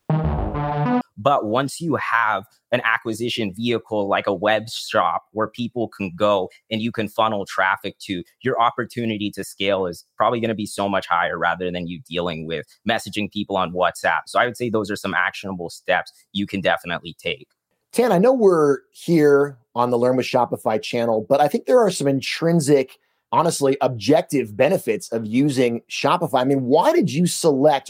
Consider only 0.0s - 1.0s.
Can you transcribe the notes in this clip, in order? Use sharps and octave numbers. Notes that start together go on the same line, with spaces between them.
D#3
D2
G#1
D3
D3
B3